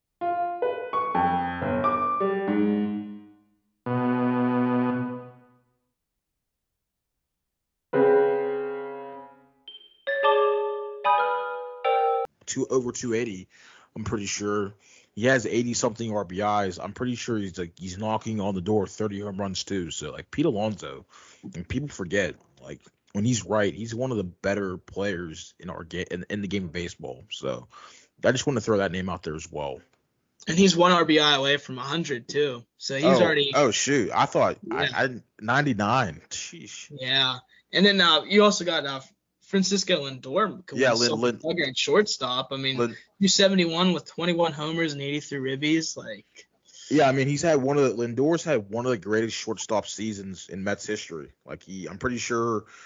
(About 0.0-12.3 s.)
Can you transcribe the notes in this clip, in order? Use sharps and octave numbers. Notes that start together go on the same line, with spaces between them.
F4
B4
C#6
F2
G1
D6
G3
G#2
B2
C#3 C4 B4
G7
C#5 A6
G#4 C#5 D5 A5 D6 G7
D5 G#5 B5 D#6 G6
B4 F6
A#4 C5 D5 G5 E6 F7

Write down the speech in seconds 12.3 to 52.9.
two over 280. I'm pretty sure. He has 80 something RBIs. I'm pretty sure he's like he's knocking on the door 30 home runs too. So like Pete Alonso, and people forget like when he's right, he's one of the better players in our game in, in the game of baseball. So I just want to throw that name out there as well. And he's one RBI away from 100 too. So he's oh, already. Oh shoot! I thought yeah. I, I 99. Sheesh. Yeah, and then uh, you also got uh, Francisco Lindor yeah, Lin, Lin, shortstop. I mean, Lin, 71 with 21 homers and 83 ribbies. Like, yeah, I mean, he's had one of the Lindor's had one of the greatest shortstop seasons in Mets history. Like, he, I'm pretty sure